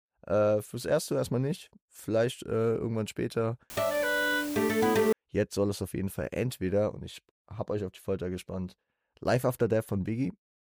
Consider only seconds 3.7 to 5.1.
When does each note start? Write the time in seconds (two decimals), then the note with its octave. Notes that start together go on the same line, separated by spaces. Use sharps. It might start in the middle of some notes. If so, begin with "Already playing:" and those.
3.77 D4 E5
3.91 D5
4.03 B4
4.56 A3 G4
4.69 A3 A4
4.82 B3 E4
4.96 A3 G4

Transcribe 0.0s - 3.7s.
Äh, fürs Erste erstmal nicht, vielleicht äh, irgendwann später.